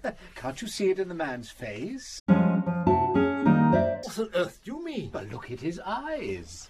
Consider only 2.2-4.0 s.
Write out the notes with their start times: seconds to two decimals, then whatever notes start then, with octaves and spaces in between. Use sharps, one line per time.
2.28 F3 G3 G#3 C#4
2.66 F3
2.87 C3 E4 F#4 A5
3.14 C#4 G#4
3.45 D#3 G3 A#3 D#4
3.72 C5 D5 E5